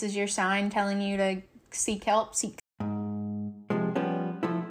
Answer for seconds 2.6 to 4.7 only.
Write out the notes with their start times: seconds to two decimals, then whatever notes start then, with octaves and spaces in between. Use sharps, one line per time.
2.80 G#2
3.70 C3 F3 G#3
3.95 F3 G3 B3 C#4
4.43 F3 A3 E4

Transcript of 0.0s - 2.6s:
is your sign telling you to seek help, seek